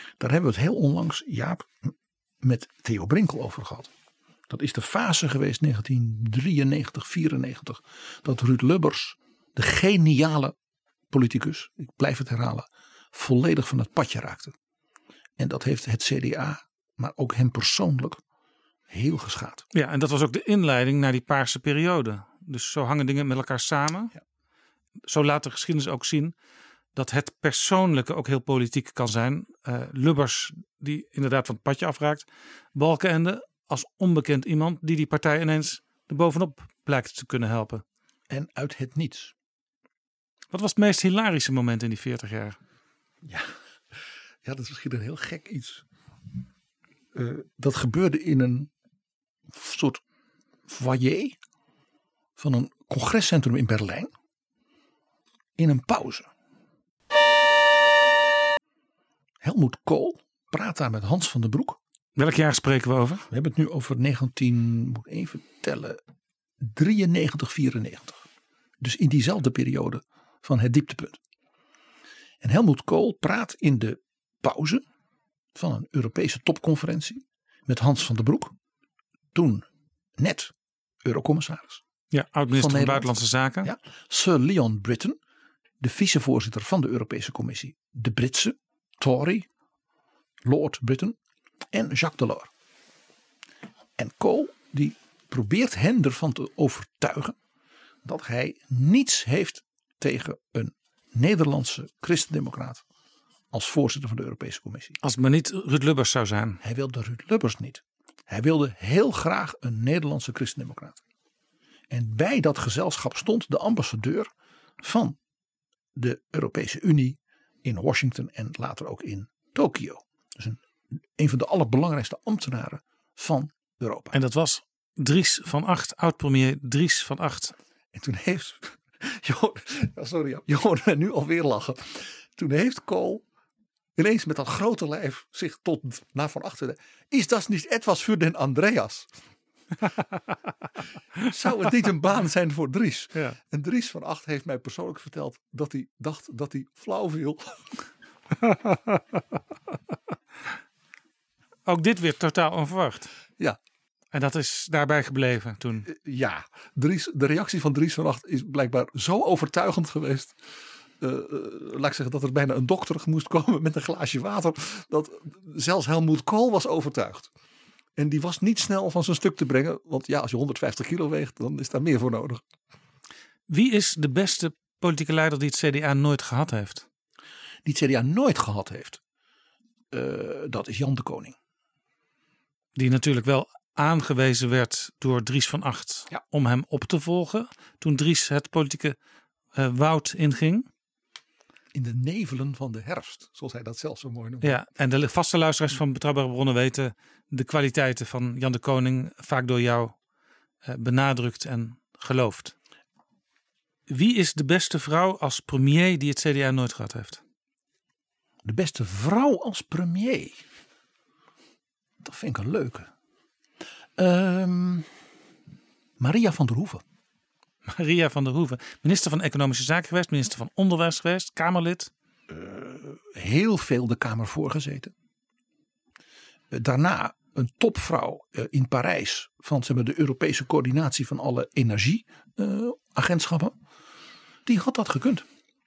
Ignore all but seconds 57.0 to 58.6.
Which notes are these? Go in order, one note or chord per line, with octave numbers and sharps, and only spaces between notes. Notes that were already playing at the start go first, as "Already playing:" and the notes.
D5 A#5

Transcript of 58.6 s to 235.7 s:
Helmoet Kool praat daar met Hans van den Broek. Welk jaar spreken we over? We hebben het nu over 19, moet ik even tellen, 93, 94. Dus in diezelfde periode van het dieptepunt. En Helmoet Kool praat in de pauze van een Europese topconferentie met Hans van den Broek. Toen net eurocommissaris. Ja, oud-minister van, van Buitenlandse Zaken. Ja, Sir Leon Britton, de vicevoorzitter van de Europese Commissie. De Britse, Tory, Lord Britton en Jacques Delors. En Kool die probeert hen ervan te overtuigen dat hij niets heeft tegen een Nederlandse christendemocraat als voorzitter van de Europese Commissie. Als het maar niet Ruud Lubbers zou zijn. Hij wilde Ruud Lubbers niet. Hij wilde heel graag een Nederlandse christendemocraat. En bij dat gezelschap stond de ambassadeur van de Europese Unie in Washington en later ook in Tokio. Dus een, een van de allerbelangrijkste ambtenaren van Europa. En dat was Dries van Acht, oud-premier Dries van Acht. En toen heeft, sorry, je hoort me nu alweer lachen. Toen heeft Kool ineens met dat grote lijf zich tot naar van achteren. Is dat niet etwas voor den Andreas? Zou het niet een baan zijn voor Dries? Ja. En Dries van Acht heeft mij persoonlijk verteld dat hij dacht dat hij flauw viel. Ook dit weer totaal onverwacht. Ja. En dat is daarbij gebleven toen. Ja, Dries, de reactie van Dries van Acht is blijkbaar zo overtuigend geweest. Uh, laat ik zeggen dat er bijna een dokter moest komen met een glaasje water. Dat zelfs Helmoet Kool was overtuigd. En die was niet snel van zijn stuk te brengen. Want ja, als je 150 kilo weegt, dan is daar meer voor nodig. Wie is de beste politieke leider die het CDA nooit gehad heeft? Die het CDA nooit gehad heeft. Uh, dat is Jan de Koning. Die natuurlijk wel aangewezen werd door Dries van Acht om hem op te volgen. Toen Dries het politieke eh, woud inging. In de nevelen van de herfst, zoals hij dat zelf zo mooi noemt. Ja, en de vaste luisteraars van Betrouwbare Bronnen weten de kwaliteiten van Jan de Koning vaak door jou eh, benadrukt en geloofd. Wie is de beste vrouw als premier die het CDA nooit gehad heeft? De beste vrouw als premier. Dat vind ik een leuke. Ehm, Maria van der Hoeven. Maria van der Hoeven, minister van Economische Zaken geweest, minister van Onderwijs geweest, Kamerlid. Heel veel de Kamer voorgezeten. Eh, daarna een topvrouw eh, in Parijs van zeg maar, de Europese coördinatie van alle energieagentschappen. die had dat gekund.